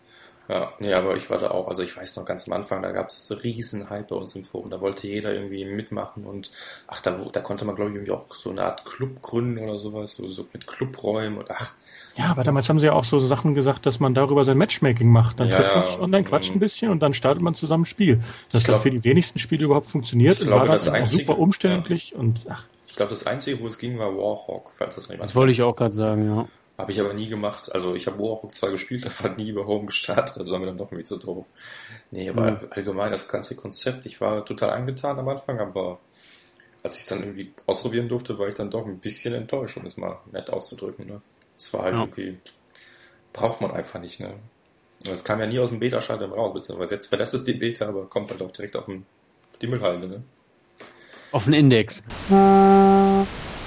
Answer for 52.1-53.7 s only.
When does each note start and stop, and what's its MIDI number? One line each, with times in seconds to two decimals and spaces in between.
52.29 53.21 55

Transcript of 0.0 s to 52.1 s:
Ja, nee, aber ich war da auch, also ich weiß noch ganz am Anfang, da gab es riesen Hype bei uns im Forum, da wollte jeder irgendwie mitmachen und ach, da, da konnte man glaube ich irgendwie auch so eine Art Club gründen oder sowas, so, so mit Clubräumen und ach. Ja, aber damals haben sie ja auch so Sachen gesagt, dass man darüber sein Matchmaking macht. Dann ja, trifft man sich online, quatscht ein bisschen und dann startet man zusammen ein Spiel. Das glaub, hat für die wenigsten Spiele überhaupt funktioniert ich glaube, und war das einzige, super umständlich ja. und ach. Ich glaube, das Einzige, wo es ging, war Warhawk, falls das nicht Das wollte ich auch gerade sagen, ja. Habe ich aber nie gemacht. Also ich habe Warhawk zwar gespielt, aber nie über Home gestartet. Also war mir dann doch irgendwie zu doof. Nee, aber mhm. allgemein das ganze Konzept, ich war total angetan am Anfang, aber als ich es dann irgendwie ausprobieren durfte, war ich dann doch ein bisschen enttäuscht, um es mal nett auszudrücken. Ne? Es war halt ja. irgendwie, braucht man einfach nicht. Ne? Es kam ja nie aus dem Beta-Schalter raus, beziehungsweise jetzt verlässt es die Beta, aber kommt halt auch direkt auf, den, auf die Müllhalde. Ne? Auf den Index.